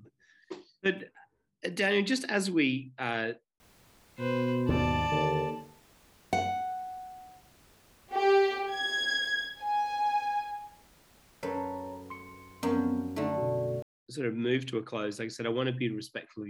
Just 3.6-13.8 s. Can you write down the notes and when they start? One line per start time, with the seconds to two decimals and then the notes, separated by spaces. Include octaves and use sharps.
4.19 B2 B4 C5
4.68 D#2 G#2 D5 A5
5.12 D#2 D3
6.33 F#5
8.14 G4
8.72 G#6
9.61 G#5
11.43 F#2 A4 B4 C#5 A#5
12.10 C6 C#7
12.63 F#2 F3 B3 C4
13.16 D3 A3 D#4
13.37 B2 F#4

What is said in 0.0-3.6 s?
but uh, Daniel, just as we uh,